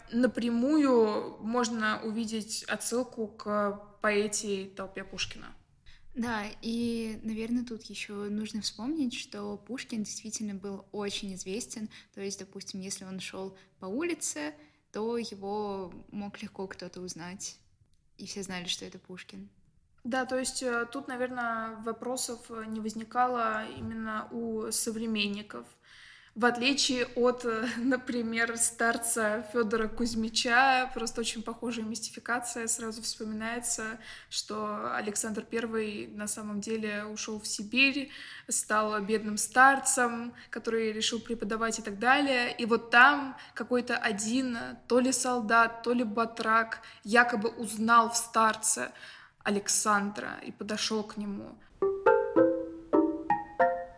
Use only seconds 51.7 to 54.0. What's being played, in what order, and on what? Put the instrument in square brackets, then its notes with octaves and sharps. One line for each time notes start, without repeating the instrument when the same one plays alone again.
[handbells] G4
G#4 A#4 C5 A5 F6 G6
E4 A4 B4 C5
D#4 E4 G4 A4 D5
G#5 A#5 A#6
C5 F5 A#5 F6 A6 A#6